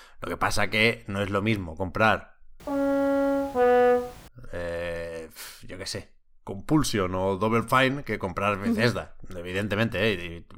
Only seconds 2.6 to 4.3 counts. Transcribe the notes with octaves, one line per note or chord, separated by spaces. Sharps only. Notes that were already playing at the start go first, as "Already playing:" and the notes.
C#4
B3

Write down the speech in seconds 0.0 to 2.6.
Lo que pasa que no es lo mismo comprar,